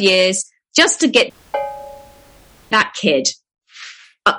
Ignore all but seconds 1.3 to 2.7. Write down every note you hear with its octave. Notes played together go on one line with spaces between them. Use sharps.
A4 C#5 D5 F#5 G#5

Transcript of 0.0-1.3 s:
years just to get